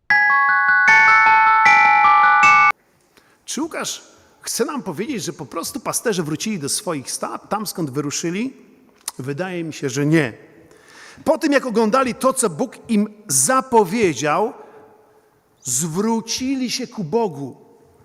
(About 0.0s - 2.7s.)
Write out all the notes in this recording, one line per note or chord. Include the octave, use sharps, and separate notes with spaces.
G#5 G#6 B6
C#6
F#6
F#6
A5 A6 C#7
E6
A5
E6
G#5 B6 D7
G#5
D6
F#6
D6 C#7 E7